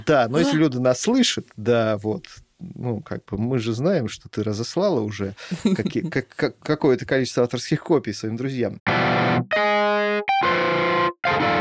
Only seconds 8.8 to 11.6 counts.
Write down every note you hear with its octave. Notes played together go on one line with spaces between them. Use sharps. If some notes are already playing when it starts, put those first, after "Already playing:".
B2 E3 F3 G3 B3
G#4 D#5
G5
F4 B4 C5
G#4 A4 C5 F5
D#4 F4 A4 D5 F5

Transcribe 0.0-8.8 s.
Да, но если Люда нас слышит, да, вот, ну, как бы мы же знаем, что ты разослала уже какое-то количество авторских копий своим друзьям.